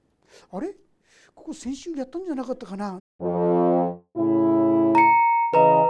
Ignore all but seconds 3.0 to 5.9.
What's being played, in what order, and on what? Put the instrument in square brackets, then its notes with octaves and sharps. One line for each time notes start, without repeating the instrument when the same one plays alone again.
[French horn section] F2
A2 C#3 E4
[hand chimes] A#5 C#7
[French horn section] C#3 E3 D#5 [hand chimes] B4 A#5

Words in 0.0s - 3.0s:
あれ？ここ先週やったんじゃなかったかな？